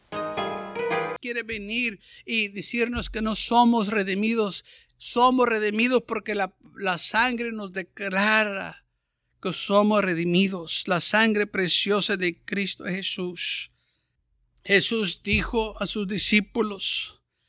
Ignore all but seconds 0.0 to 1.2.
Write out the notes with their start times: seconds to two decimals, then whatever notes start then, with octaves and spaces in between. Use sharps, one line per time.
0.12 G#3 D#4 D#5
0.37 G3 A3 F4 G#4 G#5
0.75 A#4 B4
0.90 F4 G4 G#4 B4 D5 F5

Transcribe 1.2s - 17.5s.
quiere venir y decirnos que no somos redimidos, somos redimidos porque la, la sangre nos declara que somos redimidos, la sangre preciosa de Cristo Jesús. Jesús dijo a sus discípulos